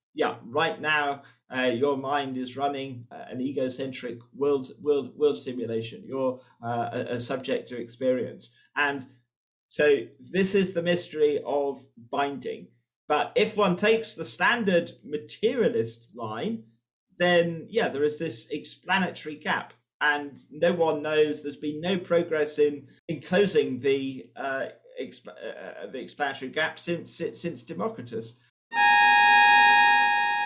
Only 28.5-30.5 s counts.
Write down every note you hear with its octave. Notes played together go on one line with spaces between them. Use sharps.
G#5 A#5